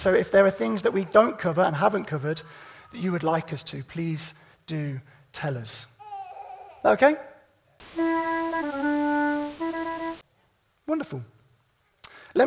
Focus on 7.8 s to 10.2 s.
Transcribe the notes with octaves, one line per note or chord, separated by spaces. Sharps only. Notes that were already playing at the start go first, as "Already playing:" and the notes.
E4
E4
D4
C#4
D4
E4
E4
E4
E4